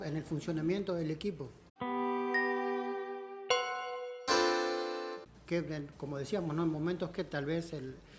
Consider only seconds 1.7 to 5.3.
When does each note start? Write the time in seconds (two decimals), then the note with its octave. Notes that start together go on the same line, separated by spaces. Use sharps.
1.81 B3 G4
2.34 A#6
3.50 B4 F#5 C6
4.28 C4 D4 F4 A4 B4 C5